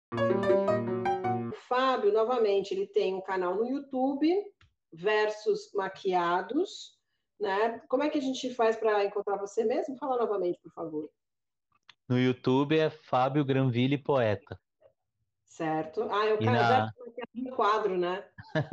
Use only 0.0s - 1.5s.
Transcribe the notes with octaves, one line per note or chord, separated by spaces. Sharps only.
A#2
C#5
G3
D5
G3
A#2 D#5
F#3
F#3 G5
A#2 F#5